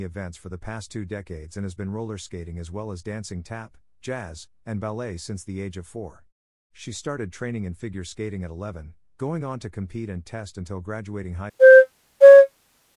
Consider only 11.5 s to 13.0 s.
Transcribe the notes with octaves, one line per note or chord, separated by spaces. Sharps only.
C5
C#5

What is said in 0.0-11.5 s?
events for the past two decades and has been roller skating as well as dancing tap, jazz, and ballet since the age of four. She started training in figure skating at 11, going on to compete and test until graduating high